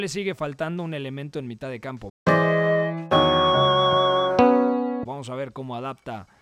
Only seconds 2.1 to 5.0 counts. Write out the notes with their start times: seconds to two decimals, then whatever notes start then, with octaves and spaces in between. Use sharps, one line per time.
2.27 E3 G#3 C5 D5 D#5
3.11 E2 D#3 F#3 C#6
3.53 C#2
4.39 B3 C#4